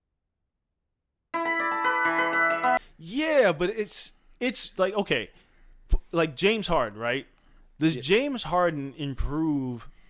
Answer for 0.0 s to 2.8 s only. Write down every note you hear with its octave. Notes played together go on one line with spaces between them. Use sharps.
E4
B5
D5
A5
B4
E3
B4
E5
E5
B3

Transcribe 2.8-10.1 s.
Yeah, but it's it's like okay, p- like James Harden, right? Does James Harden improve?